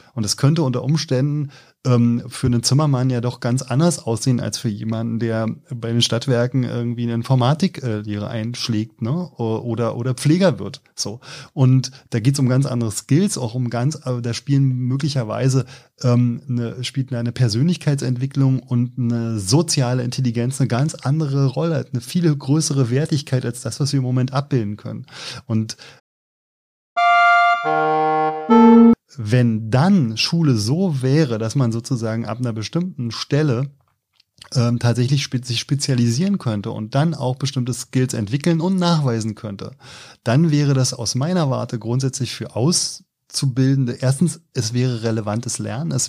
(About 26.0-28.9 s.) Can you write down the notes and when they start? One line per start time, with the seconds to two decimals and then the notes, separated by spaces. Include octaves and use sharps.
26.97 F5 D6 F6
27.65 D#3
28.50 A#3 A4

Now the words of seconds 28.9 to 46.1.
wenn dann Schule so wäre, dass man sozusagen ab einer bestimmten Stelle ähm, tatsächlich spe sich spezialisieren könnte und dann auch bestimmte Skills entwickeln und nachweisen könnte, dann wäre das aus meiner Warte grundsätzlich für Auszubildende, erstens, es wäre relevantes Lernen, es